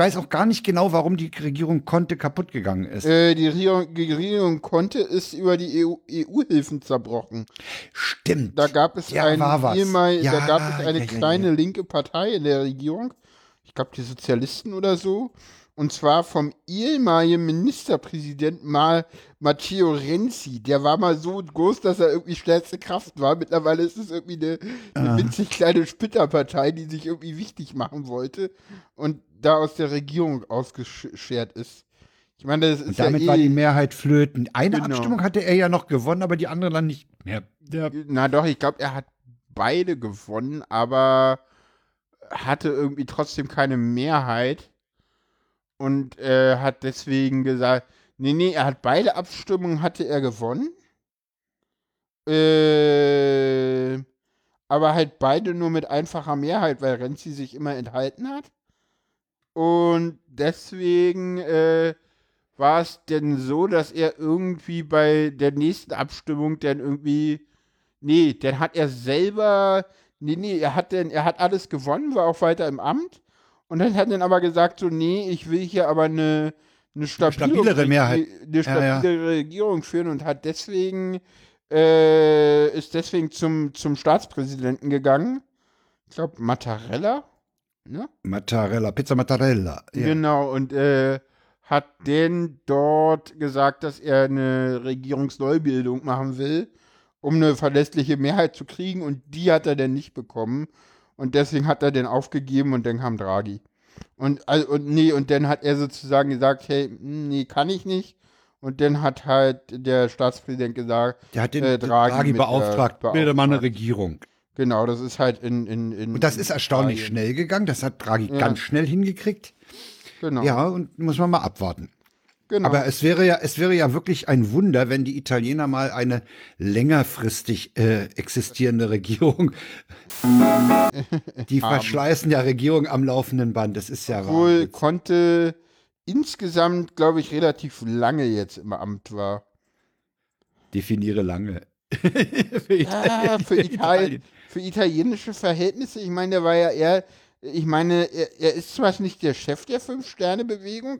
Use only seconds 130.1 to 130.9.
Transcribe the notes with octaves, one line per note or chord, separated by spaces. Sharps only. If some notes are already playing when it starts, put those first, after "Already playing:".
B2
G#3 C#4 E4 G#4
B2
G#3 C#4 E4 G#4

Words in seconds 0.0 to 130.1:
weiß auch gar nicht genau, warum die Regierung Conte kaputt gegangen ist. Äh, die Regierung, die Regierung konnte ist über die E EU EU-Hilfen zerbrochen. Stimmt. Da gab es Ja, ein ehemal, Ja, da gab es eine ja, kleine linke Partei in der Regierung. Ich glaube, die Sozialisten oder so. Und zwar vom ehemaligen Ministerpräsident mal Matteo Renzi. Der war mal so groß, dass er irgendwie stärkste Kraft war. Mittlerweile ist es irgendwie eine, eine Ah. winzig kleine Splitterpartei, die sich irgendwie wichtig machen wollte und da aus der Regierung ausgeschert ist. Ich meine, das ist Und damit ja war eh, die Mehrheit flöten. Eine Genau. Abstimmung hatte er ja noch gewonnen, aber die andere dann nicht mehr. Der, Na doch, ich glaube, er hat beide gewonnen, aber hatte irgendwie trotzdem keine Mehrheit und äh, hat deswegen gesagt, nee, nee, er hat beide Abstimmungen hatte er gewonnen. Äh, aber halt beide nur mit einfacher Mehrheit, weil Renzi sich immer enthalten hat. Und deswegen äh, war es denn so, dass er irgendwie bei der nächsten Abstimmung dann irgendwie Nee, dann hat er selber, nee, nee, er hat denn, er hat alles gewonnen, war auch weiter im Amt und dann hat dann aber gesagt so, nee, ich will hier aber eine, eine stabile, stabilere Mehrheit. eine Ja, ja. stabile Regierung führen und hat deswegen, äh, ist deswegen zum, zum Staatspräsidenten gegangen. Ich glaube, Mattarella, ne? Mattarella, Pizza Mattarella. Ja. Genau, und äh, hat denn dort gesagt, dass er eine Regierungsneubildung machen will, um eine verlässliche Mehrheit zu kriegen und die hat er dann nicht bekommen. Und deswegen hat er den aufgegeben und dann kam Draghi. Und, also, und nee, und dann hat er sozusagen gesagt, hey, hm, nee, kann ich nicht. Und dann hat halt der Staatspräsident gesagt, Der hat den äh, Draghi, Draghi mit, äh, beauftragt, bilde mal eine Regierung. genau, das ist halt in, in, in Und das ist erstaunlich Italien. schnell gegangen. Das hat Draghi Ja. ganz schnell hingekriegt. Genau. Ja, und muss man mal abwarten. Genau. Aber es wäre ja, es wäre ja wirklich ein Wunder, wenn die Italiener mal eine längerfristig äh, existierende Regierung,